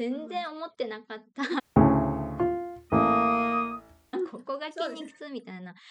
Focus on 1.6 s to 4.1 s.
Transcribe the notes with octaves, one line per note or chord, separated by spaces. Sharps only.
D2 A2 C#3
F4
A1 A#3 D#6